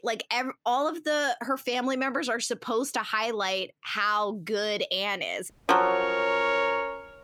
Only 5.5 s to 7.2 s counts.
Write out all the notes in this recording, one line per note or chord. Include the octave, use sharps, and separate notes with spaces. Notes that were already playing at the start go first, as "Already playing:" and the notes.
F3 F#3 C#4 A#4 C#5